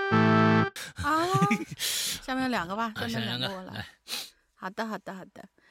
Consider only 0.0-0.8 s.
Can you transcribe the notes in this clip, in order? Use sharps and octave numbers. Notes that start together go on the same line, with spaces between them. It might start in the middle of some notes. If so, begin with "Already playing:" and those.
Already playing: G4
A2 E3 A3